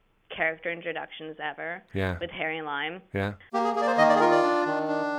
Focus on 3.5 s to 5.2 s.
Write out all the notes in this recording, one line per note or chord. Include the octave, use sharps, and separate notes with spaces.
A#3 G4
G#4
A#3 G#4
D5
C5
D#3 D#5
D5
G#4
F4 A#4
D5
D4
D#3
D4